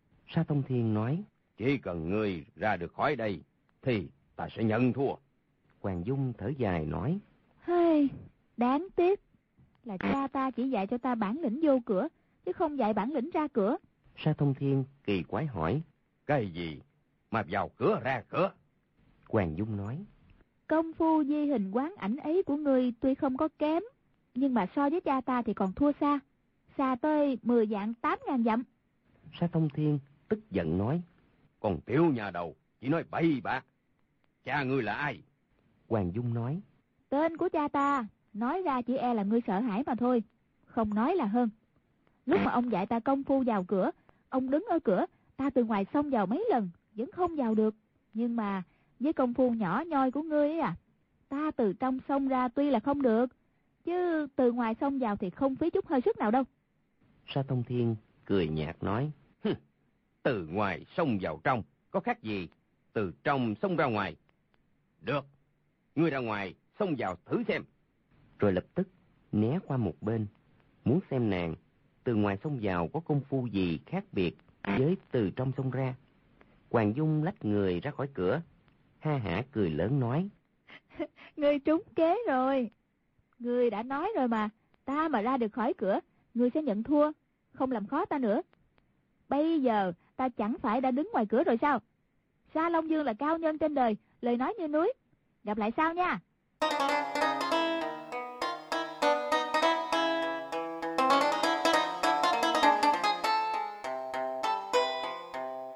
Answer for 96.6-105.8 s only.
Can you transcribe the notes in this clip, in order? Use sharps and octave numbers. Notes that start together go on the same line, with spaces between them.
F3 D#4
D4
C#4
C#3 D4
D4
C#3 D#4
F4
A#3 E4
D#3
B3
D#3 F4
D#3 E4
B3 D4
B3 D#4
D#4
F#3 E4
C#3 E4
E3
E3
E3
C4
G#3 C#4
D4
D#4
D3 E4
E4
F3 D#4
D3 E4
F4
A#3
E4
D#4
G#3 D4
D4
F3
G#4
F3 A4
G#3
C3
C3
G3 A4
C3 B4
F3
C3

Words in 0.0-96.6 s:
Sa Tông Thiên nói. Chỉ cần ngươi ra được khỏi đây, thì ta sẽ nhận thua. Hoàng Dung thở dài nói. Hơi, đáng tiếc là cha ta chỉ dạy cho ta bản lĩnh vô cửa, chứ không dạy bản lĩnh ra cửa. Sa Thông Thiên kỳ quái hỏi. Cái gì mà vào cửa ra cửa? Hoàng Dung nói. Công phu di hình quán ảnh ấy của người tuy không có kém, nhưng mà so với cha ta thì còn thua xa. Xa tới 10 dạng 8 ngàn dặm. Sa Thông Thiên tức giận nói. Còn tiểu nhà đầu, chỉ nói bậy bạ. Cha ngươi là ai? Hoàng Dung nói. Tên của cha ta Nói ra chỉ e là ngươi sợ hãi mà thôi. Không nói là hơn. Lúc mà ông dạy ta công phu vào cửa, ông đứng ở cửa, ta từ ngoài xông vào mấy lần, vẫn không vào được. Nhưng mà, với công phu nhỏ nhoi của ngươi ấy à, ta từ trong xông ra tuy là không được, chứ từ ngoài xông vào thì không phí chút hơi sức nào đâu. Sa Tông Thiên cười nhạt nói, từ ngoài xông vào trong, có khác gì, từ trong xông ra ngoài. Được, ngươi ra ngoài, xông vào thử xem rồi lập tức né qua một bên, muốn xem nàng từ ngoài sông vào có công phu gì khác biệt với từ trong sông ra. Hoàng Dung lách người ra khỏi cửa, ha hả cười lớn nói. Ngươi trúng kế rồi. Ngươi đã nói rồi mà, ta mà ra được khỏi cửa, ngươi sẽ nhận thua, không làm khó ta nữa. Bây giờ ta chẳng phải đã đứng ngoài cửa rồi sao? Sa Long Dương là cao nhân trên đời, lời nói như núi. Gặp lại sau nha.